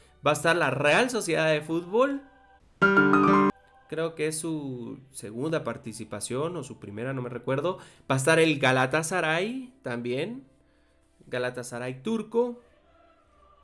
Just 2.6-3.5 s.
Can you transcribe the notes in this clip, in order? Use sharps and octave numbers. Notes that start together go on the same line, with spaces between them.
G3 F6
D3 F6
D3 D#6
D6
G3
C6